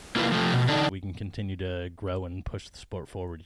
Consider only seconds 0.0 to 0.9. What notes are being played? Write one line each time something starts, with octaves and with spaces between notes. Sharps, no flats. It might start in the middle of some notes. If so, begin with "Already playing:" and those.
A#3 E4 F4 B4
F3 A3
B2
D3 D4 D#4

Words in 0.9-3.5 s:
we can continue to grow and push the sport forward.